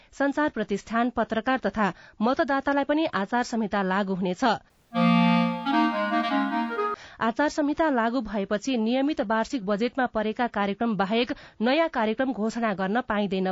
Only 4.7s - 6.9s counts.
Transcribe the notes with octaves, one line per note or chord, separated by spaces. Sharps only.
F3 A#3
C#4
A#3 D#4
G#3
A#3 D#4
A#3
G#3 C#4
A#3 D#4
A#4
G#4